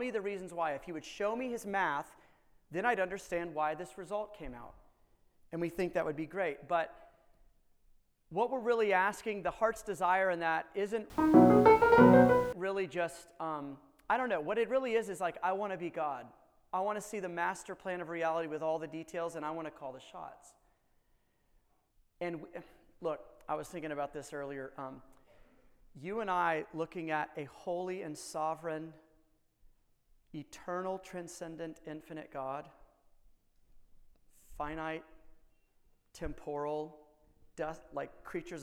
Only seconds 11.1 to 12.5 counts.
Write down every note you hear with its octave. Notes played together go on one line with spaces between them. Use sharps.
D#4
B2 F#3 E4
G#4
A4
A#4
A#4
B2 F#3 B4
C5
B4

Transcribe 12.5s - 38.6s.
really just, um, I don't know, what it really is is like, I want to be God. I want to see the master plan of reality with all the details, and I want to call the shots. And we, look, I was thinking about this earlier. Um, you and I looking at a holy and sovereign, eternal, transcendent, infinite God, finite, temporal, dust, like creatures